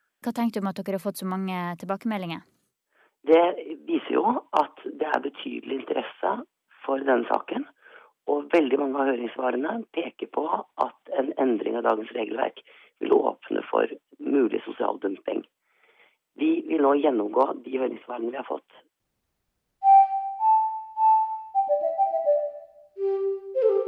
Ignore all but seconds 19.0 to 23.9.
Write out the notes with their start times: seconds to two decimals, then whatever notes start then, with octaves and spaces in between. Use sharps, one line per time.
19.83 G5
20.40 A5
20.97 A5
21.54 G5
21.68 D5
21.82 E5
21.98 G5
22.12 E5
22.25 D5
22.98 G4
23.55 C5
23.62 A4
23.69 G4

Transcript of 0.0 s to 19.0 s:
Hva tenker du om at dere har fått så mange tilbakemeldinger? Det viser jo at det er betydelig interesse for denne saken. Og veldig mange av høringssvarene peker på at en endring av dagens regelverk vil åpne for mulig sosial dumping. Vi vil nå gjennomgå de høringssvarene vi har fått,